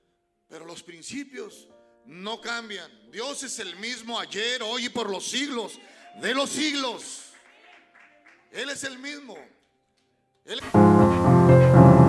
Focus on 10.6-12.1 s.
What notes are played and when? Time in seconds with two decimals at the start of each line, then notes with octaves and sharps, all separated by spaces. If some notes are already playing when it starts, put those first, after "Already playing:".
10.74 G#2 F3 G#3
10.99 F2
11.24 C3 F3
11.49 F1 C5
11.74 F2 C#3 E3 G3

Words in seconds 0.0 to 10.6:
Pero los principios no cambian. Dios es el mismo ayer, hoy y por los siglos de los siglos. Él es el mismo. Él